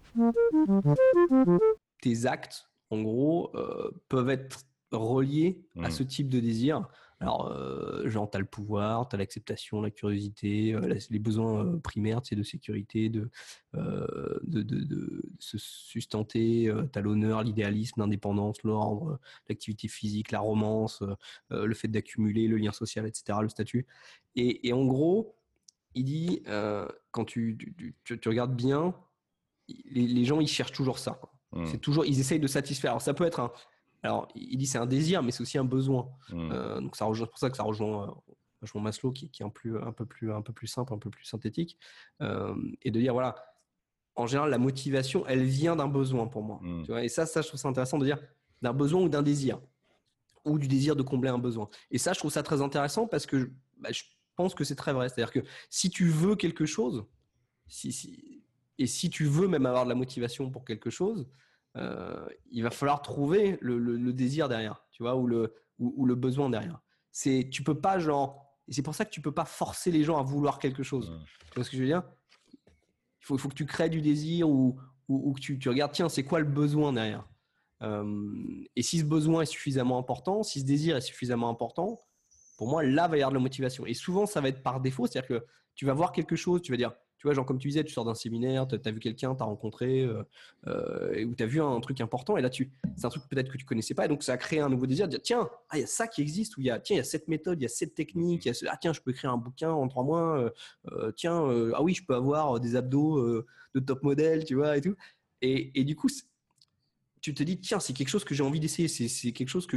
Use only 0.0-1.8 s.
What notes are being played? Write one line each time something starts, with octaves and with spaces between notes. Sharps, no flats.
A#3
A#4
D#4
G3
D3
C5
F4
C4
F3
A4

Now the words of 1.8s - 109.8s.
tes actes, en gros, peuvent être reliés à mm. ce type de désir. Alors, euh, genre, tu as le pouvoir, tu as l'acceptation, la curiosité, euh, les besoins euh, primaires de sécurité, de, de, de, de, se sustenter, tu as l'honneur, l'idéalisme, l'indépendance, l'ordre, l'activité physique, la romance, le fait d'accumuler, le lien social, etc., le statut. Et, et en gros, il dit, quand tu, tu, tu, regardes bien, les, les, gens, ils cherchent toujours ça. Mmh. C'est toujours, ils essayent de satisfaire. Alors, ça peut être un alors il dit c'est un désir, mais c'est aussi un besoin. Mm. Euh, donc ça rejoint, c'est pour ça que ça rejoint, euh, rejoint Maslow qui, qui est un, plus, un, peu plus, un peu plus simple, un peu plus synthétique. Euh, et de dire, voilà, en général, la motivation, elle vient d'un besoin pour moi. Mm. Tu vois et ça, ça, je trouve ça intéressant de dire d'un besoin ou d'un désir. Ou du désir de combler un besoin. Et ça, je trouve ça très intéressant parce que bah, je pense que c'est très vrai. C'est-à-dire que si tu veux quelque chose, si, si, et si tu veux même avoir de la motivation pour quelque chose, euh, il va falloir trouver le, le- le désir derrière, tu vois, ou le, ou, ou le besoin derrière. C'est, tu peux pas genre, et c'est pour ça que tu peux pas forcer les gens à vouloir quelque chose. Tu vois ce que je veux dire? Il faut, que tu crées du désir ou, ou, ou que tu, tu regardes, tiens, c'est quoi le besoin derrière? Euh, Et si ce besoin est suffisamment important, si ce désir est suffisamment important, pour moi, là, va y avoir de la motivation. Et souvent, ça va être par défaut, c'est-à-dire que tu vas voir quelque chose, tu vas dire, tu vois, genre comme tu disais, tu sors d'un séminaire, tu as vu quelqu'un, tu as rencontré, euh, euh, ou tu as vu un, truc important, et là, tu, c'est un truc peut-être que tu connaissais pas, et donc ça a créé un nouveau désir de dire, tiens, ah, il y a ça qui existe, ou il y a, tiens, il y a cette méthode, il y a cette technique, y a ce- ah, tiens, je peux écrire un bouquin en trois mois, euh, euh, tiens, euh, ah oui, je peux avoir des abdos de top modèle, tu vois, et tout. Et, et du coup, tu te dis, tiens, c'est quelque chose que j'ai envie d'essayer, c'est, quelque chose que